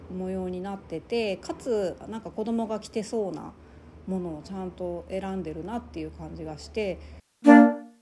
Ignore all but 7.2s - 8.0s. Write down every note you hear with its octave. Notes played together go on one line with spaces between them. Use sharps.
A#3 D4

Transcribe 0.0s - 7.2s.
模様になっててかつなんか子供が着てそうなものをちゃんと選んでるなっていう感じがして